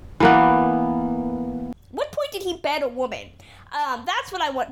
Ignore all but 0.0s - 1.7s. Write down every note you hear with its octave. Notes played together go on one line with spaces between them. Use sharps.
E3 A#3 B3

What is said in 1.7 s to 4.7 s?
What point did he bed a woman? Um, that's what I want.